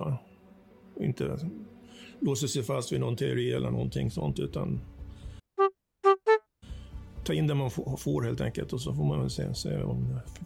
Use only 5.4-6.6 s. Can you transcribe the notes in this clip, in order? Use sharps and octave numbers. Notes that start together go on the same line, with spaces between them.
G4
G4
A4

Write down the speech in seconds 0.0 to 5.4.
Då. Inte låsa sig fast vid någon teori eller någonting sånt, utan